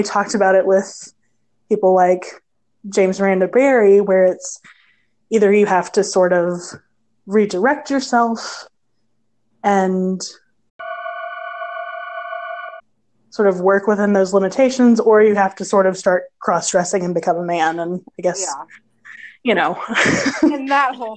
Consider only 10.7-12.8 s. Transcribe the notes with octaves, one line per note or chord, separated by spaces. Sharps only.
E5 F5 C#6 D6 F#6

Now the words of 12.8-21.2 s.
sort of work within those limitations, or you have to sort of start cross dressing and become a man. And I guess, yeah. You know, And that whole